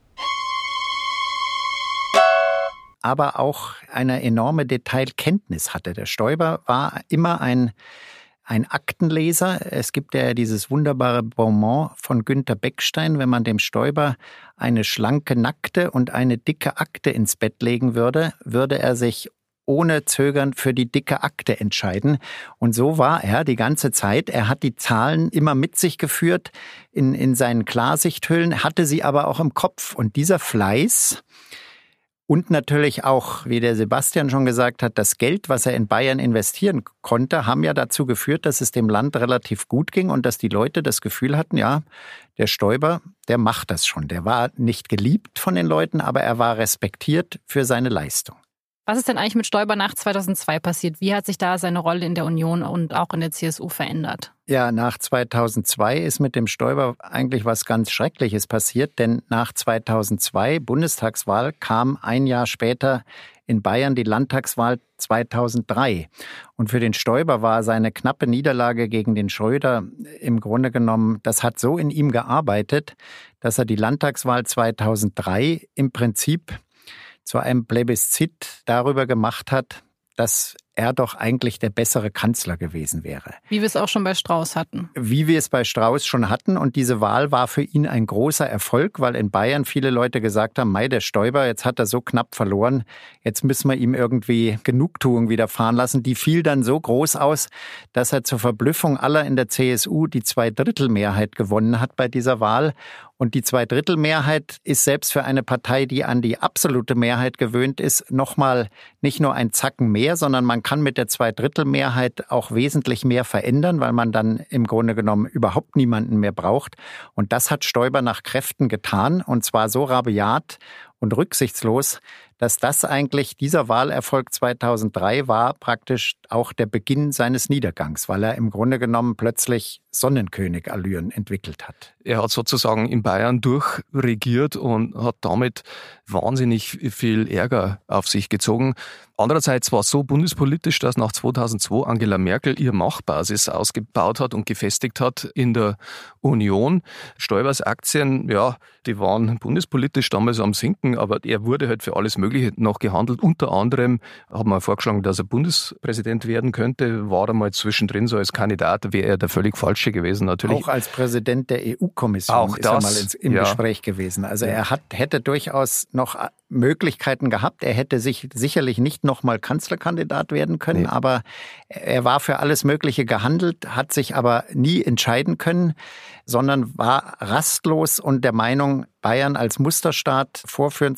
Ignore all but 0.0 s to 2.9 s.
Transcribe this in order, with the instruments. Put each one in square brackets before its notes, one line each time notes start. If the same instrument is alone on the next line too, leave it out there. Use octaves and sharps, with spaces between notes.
[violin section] C6 C#6
[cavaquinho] C#5 E5 F#5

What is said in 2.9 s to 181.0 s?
aber auch eine enorme Detailkenntnis hatte. Der Stoiber war immer ein ein Aktenleser. Es gibt ja dieses wunderbare Bonbon von Günter Beckstein, wenn man dem Stoiber eine schlanke Nackte und eine dicke Akte ins Bett legen würde, würde er sich ohne Zögern für die dicke Akte entscheiden. Und so war er die ganze Zeit. Er hat die Zahlen immer mit sich geführt in, in seinen Klarsichthüllen, hatte sie aber auch im Kopf. Und dieser Fleiß, und natürlich auch, wie der Sebastian schon gesagt hat, das Geld, was er in Bayern investieren konnte, haben ja dazu geführt, dass es dem Land relativ gut ging und dass die Leute das Gefühl hatten, ja, der Stoiber, der macht das schon. Der war nicht geliebt von den Leuten, aber er war respektiert für seine Leistung. Was ist denn eigentlich mit Stoiber nach 2002 passiert? Wie hat sich da seine Rolle in der Union und auch in der CSU verändert? Ja, nach 2002 ist mit dem Stoiber eigentlich was ganz Schreckliches passiert, denn nach 2002 Bundestagswahl kam ein Jahr später in Bayern die Landtagswahl 2003. Und für den Stoiber war seine knappe Niederlage gegen den Schröder im Grunde genommen, das hat so in ihm gearbeitet, dass er die Landtagswahl 2003 im Prinzip zu einem Plebiszit darüber gemacht hat, dass er doch eigentlich der bessere Kanzler gewesen wäre. Wie wir es auch schon bei Strauß hatten. Wie wir es bei Strauß schon hatten. Und diese Wahl war für ihn ein großer Erfolg, weil in Bayern viele Leute gesagt haben, Mai, der Stoiber, jetzt hat er so knapp verloren, jetzt müssen wir ihm irgendwie Genugtuung widerfahren lassen. Die fiel dann so groß aus, dass er zur Verblüffung aller in der CSU die Zweidrittelmehrheit gewonnen hat bei dieser Wahl. Und die Zweidrittelmehrheit ist selbst für eine Partei, die an die absolute Mehrheit gewöhnt ist, nochmal nicht nur ein Zacken mehr, sondern man kann mit der Zweidrittelmehrheit auch wesentlich mehr verändern, weil man dann im Grunde genommen überhaupt niemanden mehr braucht. Und das hat Stoiber nach Kräften getan und zwar so rabiat und rücksichtslos, dass das eigentlich dieser Wahlerfolg 2003 war praktisch auch der Beginn seines Niedergangs, weil er im Grunde genommen plötzlich Sonnenkönig-Allüren entwickelt hat. Er hat sozusagen in Bayern durchregiert und hat damit wahnsinnig viel Ärger auf sich gezogen. Andererseits war es so bundespolitisch, dass nach 2002 Angela Merkel ihr Machtbasis ausgebaut hat und gefestigt hat in der Union. Stoibers Aktien, ja, die waren bundespolitisch damals am Sinken, aber er wurde halt für alles Mögliche noch gehandelt. Unter anderem haben wir vorgeschlagen, dass er Bundespräsident werden könnte. War er mal zwischendrin so als Kandidat, wäre er der völlig falsche gewesen natürlich. Auch als Präsident der EU-Kommission ist das, er mal ins, im ja. Gespräch gewesen. Also er hat, hätte durchaus noch Möglichkeiten gehabt. Er hätte sich sicherlich nicht nochmal Kanzlerkandidat werden können, nee. aber er war für alles Mögliche gehandelt, hat sich aber nie entscheiden können, sondern war rastlos und der Meinung, Bayern als Musterstaat vorführen